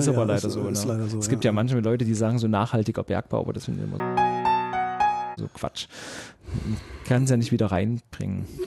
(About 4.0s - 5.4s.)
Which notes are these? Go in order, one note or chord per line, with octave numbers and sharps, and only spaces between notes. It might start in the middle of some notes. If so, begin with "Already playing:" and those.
Already playing: B2 F#3
G#5
A5
F#5
G#5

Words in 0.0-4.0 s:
Ist aber ja, leider, ist, so, ist ne? leider so. Es gibt ja manche Leute, die sagen so nachhaltiger Bergbau, aber das finde ich immer